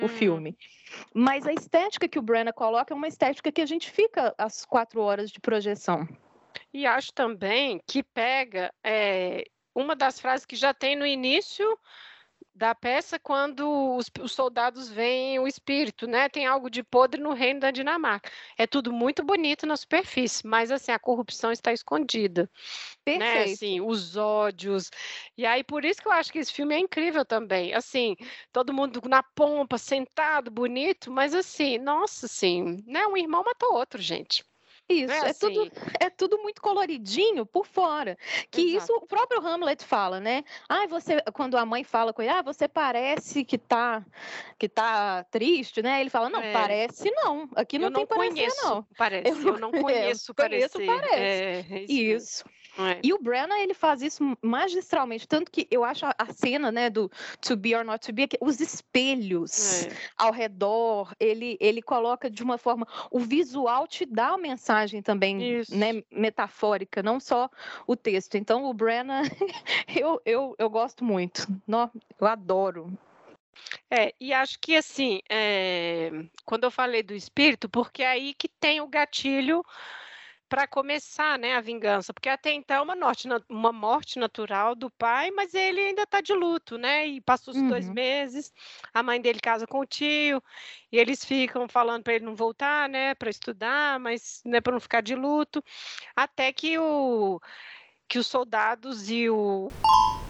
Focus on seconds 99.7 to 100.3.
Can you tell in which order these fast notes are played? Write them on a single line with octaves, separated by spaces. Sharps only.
A5 C6 B5